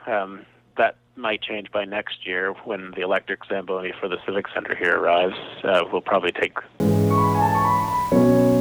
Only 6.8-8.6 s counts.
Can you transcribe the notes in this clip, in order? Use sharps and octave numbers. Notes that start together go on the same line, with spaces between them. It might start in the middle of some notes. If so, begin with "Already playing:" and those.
Already playing: G#2 E3 G#3 C#4
C#6
B5
G#5
A5
C#6
B5
B5
B2 F#3 C#4 C#5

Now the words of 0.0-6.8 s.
Um, that might change by next year when the electric Zamboni for the Civic Center here arrives. Uh, we'll probably take